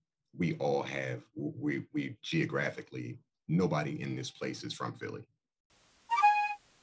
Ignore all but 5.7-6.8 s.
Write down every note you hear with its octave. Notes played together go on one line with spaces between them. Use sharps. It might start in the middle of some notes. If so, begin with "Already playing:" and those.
A#5
D6
G#5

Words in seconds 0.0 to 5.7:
we all have, we, we geographically, nobody in this place is from Philly.